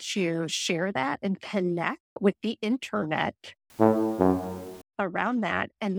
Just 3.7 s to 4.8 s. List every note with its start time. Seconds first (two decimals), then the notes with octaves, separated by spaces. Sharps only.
3.80 A2
4.19 F#2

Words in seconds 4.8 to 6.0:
around that and